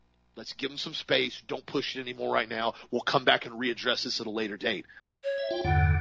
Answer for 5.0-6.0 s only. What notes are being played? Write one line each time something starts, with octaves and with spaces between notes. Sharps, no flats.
C#5
E5
F4 G5
E2 G2 D3 F#5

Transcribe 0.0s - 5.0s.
Let's give them some space. Don't push it anymore right now. We'll come back and readdress this at a later date.